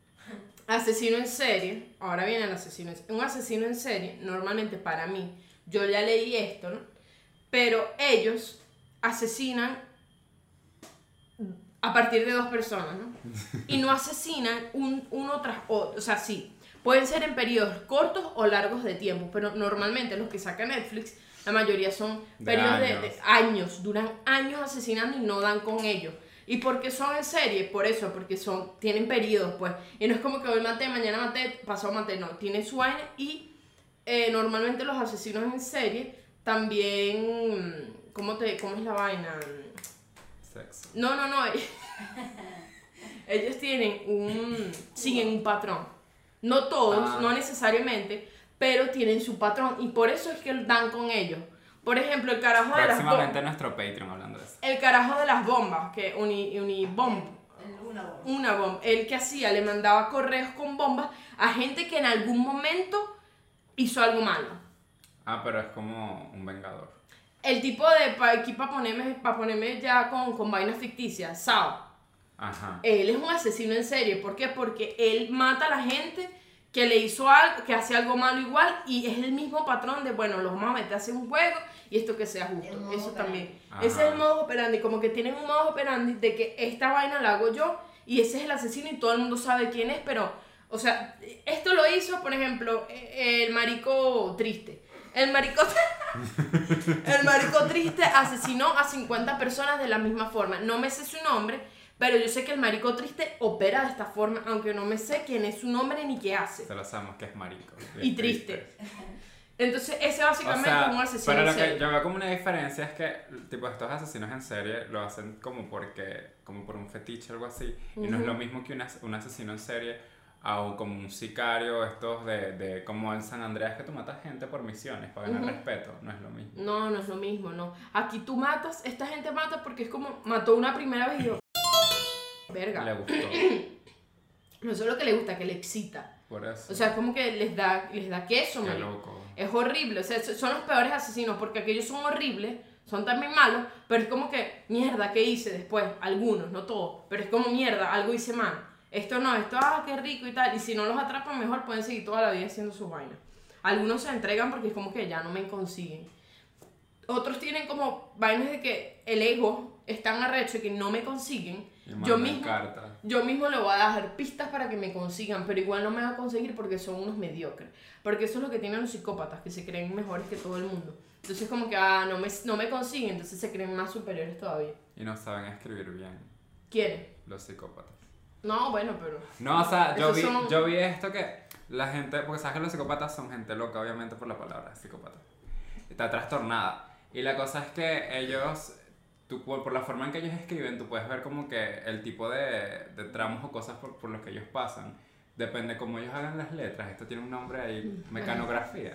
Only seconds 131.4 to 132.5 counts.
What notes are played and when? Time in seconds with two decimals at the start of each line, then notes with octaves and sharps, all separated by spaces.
131.55 F5
131.64 C6
131.73 E5
131.82 A5
131.91 B4